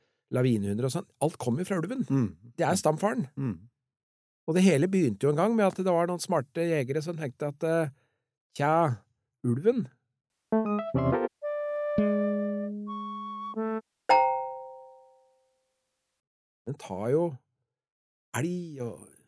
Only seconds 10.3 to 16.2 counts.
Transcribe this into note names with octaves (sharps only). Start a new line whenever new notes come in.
A3
G#3 D#6
E5
E2 C3 C#4 D5 E5 C6
B3 F4 G4 A4 A#4 C5
D5
G#3
C#6
A3
C5 G5 A#5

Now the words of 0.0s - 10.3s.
lavinehunder og sånn. Alt kommer fra ulven. Mm. Det er stamfaren. Mm. Og det hele begynte jo en gang med at det var noen smarte jegere som tenkte at eh, tja, ulven,